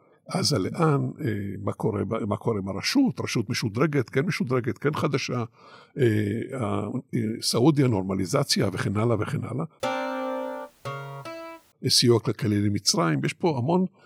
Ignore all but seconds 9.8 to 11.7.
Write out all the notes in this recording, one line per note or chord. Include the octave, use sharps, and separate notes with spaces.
C4 D4 A#4
C#3 A#4
E4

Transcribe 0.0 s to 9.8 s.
עזה לאן, אה, מה קורה, מה קורה עם הרשות, רשות משודרגת, כן משודרגת, כן חדשה, אה, אה, סעודיה, נורמליזציה וכן הלאה וכן הלאה,